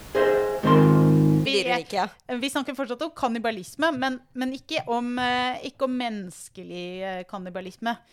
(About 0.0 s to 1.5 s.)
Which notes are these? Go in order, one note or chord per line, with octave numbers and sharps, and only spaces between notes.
G#4 C5 D#5 E5
G#2 D#3 C4 F4 A#4 C6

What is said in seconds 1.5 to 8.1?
Vi- dyrerike, ja. Vi snakker fortsatt om kannibalisme, men, men ikke, om, eh, ikke om menneskelig eh, kannibalisme.